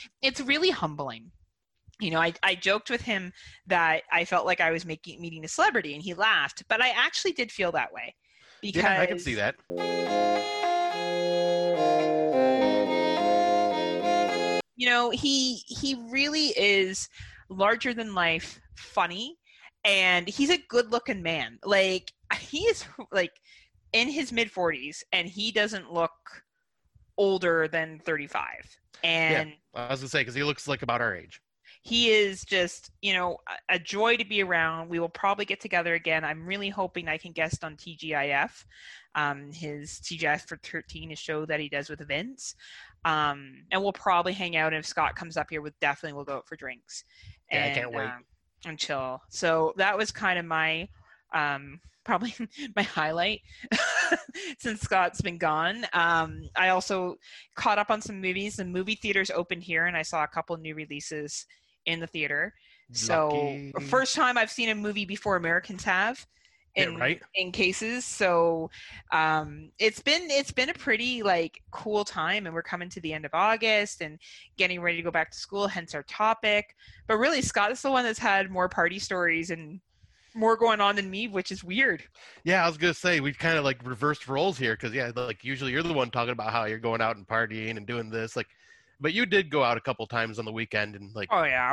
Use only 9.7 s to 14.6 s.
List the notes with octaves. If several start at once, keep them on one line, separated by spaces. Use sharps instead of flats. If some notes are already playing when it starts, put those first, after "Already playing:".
Already playing: F2
G#4
G#2 F4
G#4
F4
F3 G#4
D#3 F4
C3 C4
G#2 D#4
F2 D#4
G#2 F4
G#2
F2 D#4
G#2 F4
F2 G#4